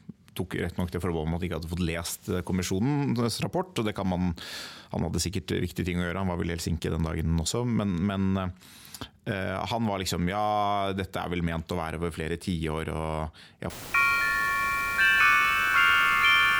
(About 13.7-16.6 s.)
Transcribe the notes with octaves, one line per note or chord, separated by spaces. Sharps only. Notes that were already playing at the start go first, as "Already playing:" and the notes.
C#6 F6 A#6 D7 D#7
A6
G6 A6 D7 E7 F#7
D6 E6 F#6 C#7 D#7
C#6 D#6 F6 C7 D7 F7
F6 A6 D7 G7